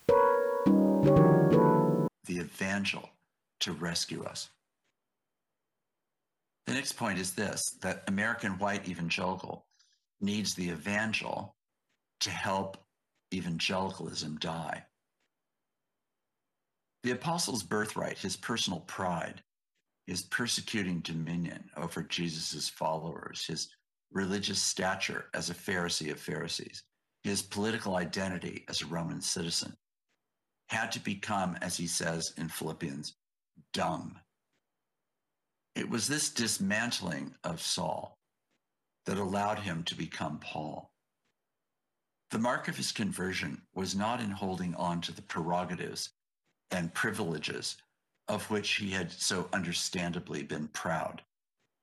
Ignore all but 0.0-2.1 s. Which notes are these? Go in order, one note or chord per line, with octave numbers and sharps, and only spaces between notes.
A#4 B4 C#5
G3 C#4 D#4 F4
D3 D#4 G4 C#5
D#3 F3 D4 D#4 F#4 A#4
A#3 E4 A4 B4